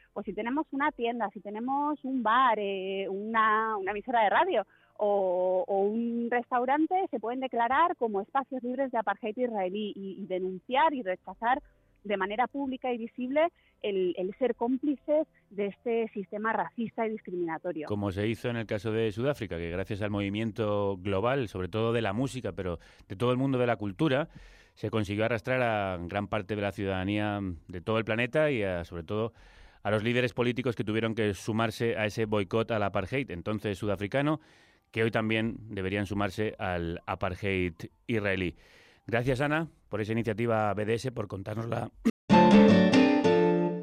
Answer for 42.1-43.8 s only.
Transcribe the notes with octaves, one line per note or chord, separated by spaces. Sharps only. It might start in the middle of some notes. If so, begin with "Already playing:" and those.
D3 F#3 A3 F4 C5 A5
G#3 C#4 D4 A4 C5
F#3 A3 D4 F#4
B3 C4 D4 G#4 A#4 B4
F3 D4 A4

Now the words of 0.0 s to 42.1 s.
pues si tenemos una tienda, si tenemos un bar, eh, una, una emisora de radio o, un restaurante, se pueden declarar como espacios libres de apartheid israelí y denunciar y rechazar de manera pública y visible el, ser cómplices de este sistema racista y discriminatorio. Como se hizo en el caso de Sudáfrica, que gracias al movimiento global, sobre todo de la música, pero de todo el mundo de la cultura, se consiguió arrastrar a gran parte de la ciudadanía de todo el planeta y sobre todo a los líderes políticos que tuvieron que sumarse a ese boicot al apartheid, entonces sudafricano, que hoy también deberían sumarse al apartheid israelí. Gracias, Ana, por esa iniciativa BDS, por contárnosla,